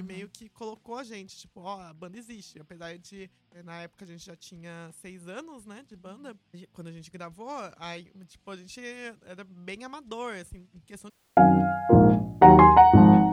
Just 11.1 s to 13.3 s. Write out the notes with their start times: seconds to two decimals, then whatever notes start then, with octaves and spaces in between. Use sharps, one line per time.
11.37 F#2 D#3 F#3 C4 F5 G#5
11.89 A#1 G#2 F3 A#3 F4
12.41 D#2 D#3 F#3 F#5 A#5
12.59 G#5 C6
12.76 F#5 A#5
12.93 G#1 G#2 F3